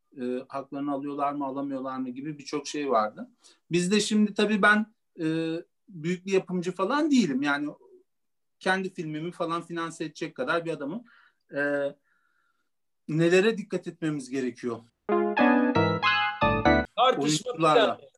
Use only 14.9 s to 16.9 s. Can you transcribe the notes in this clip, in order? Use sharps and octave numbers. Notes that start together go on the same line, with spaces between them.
G#3 F4
B3 C#4 D4 D#5 G#5 A5
G#2 E3 A#4 E5 B6
G#5 C6 D#6 E6 F#6
G1 A2 D3 D5 A5 D#6
D2 B3 D4 E4 F#5 B6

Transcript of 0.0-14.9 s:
e, haklarını alıyorlar mı alamıyorlar mı gibi birçok şey vardı. Bizde şimdi tabii ben e, büyük bir yapımcı falan değilim. Yani kendi filmimi falan finanse edecek kadar bir adamım. E, nelere dikkat etmemiz gerekiyor?